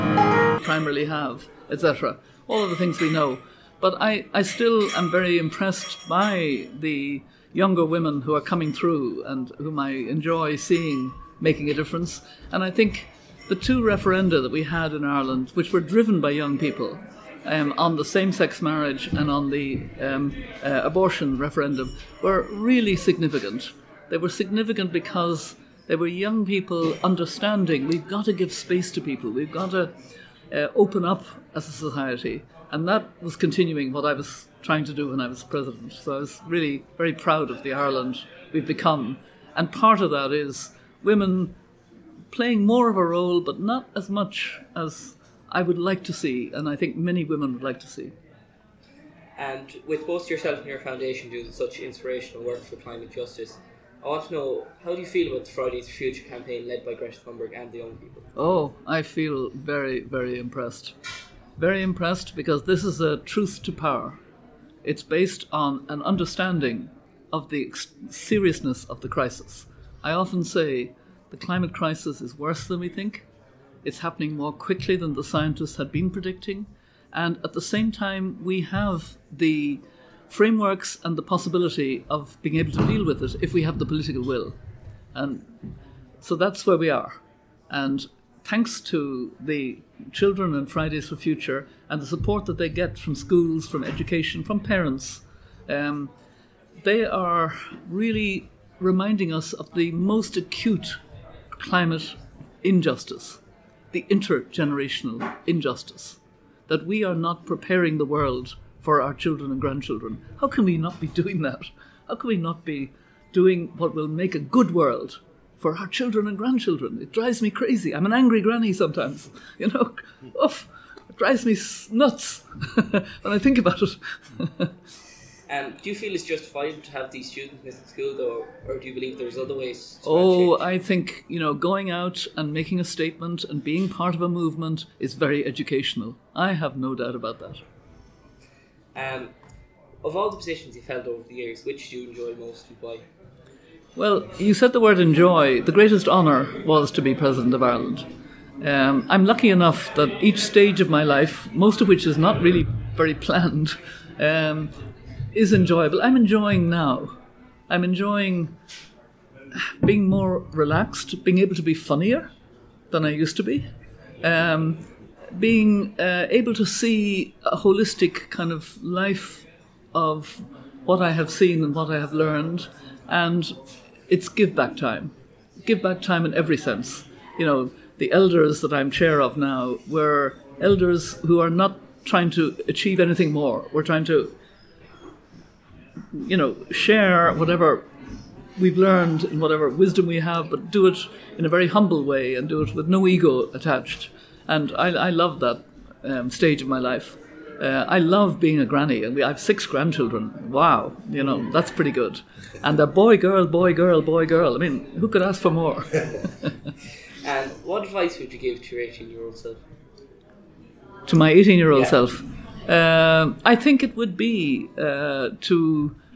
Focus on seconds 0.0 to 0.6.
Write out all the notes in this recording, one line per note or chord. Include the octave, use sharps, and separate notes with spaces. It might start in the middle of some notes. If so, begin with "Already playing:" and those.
Already playing: A#1 G#2 D#3
G#4
A#4